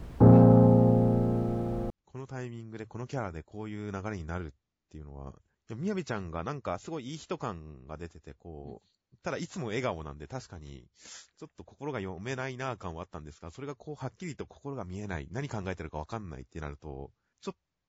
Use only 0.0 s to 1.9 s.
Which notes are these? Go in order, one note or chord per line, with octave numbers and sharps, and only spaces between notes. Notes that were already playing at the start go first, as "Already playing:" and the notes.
A#2 F3 G#3 C4